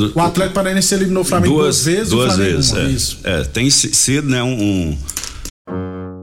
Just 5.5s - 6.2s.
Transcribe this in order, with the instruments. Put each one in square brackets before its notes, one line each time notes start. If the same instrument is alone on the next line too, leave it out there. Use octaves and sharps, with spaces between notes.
[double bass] F#2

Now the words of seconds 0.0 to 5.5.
O Atlético Paranaense eliminou o Flamengo duas, vezes duas o Flamengo vezes, é. Isso. É, tem si- sido, né, um. um-